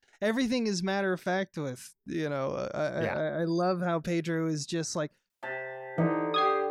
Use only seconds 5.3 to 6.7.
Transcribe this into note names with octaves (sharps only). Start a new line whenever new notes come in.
C3 A5
D3 E3 D#4
G4 D#6 G#6 C7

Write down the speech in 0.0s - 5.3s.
everything is matter of fact with you know. I, I- Yeah. I, I love how Pedro is just like.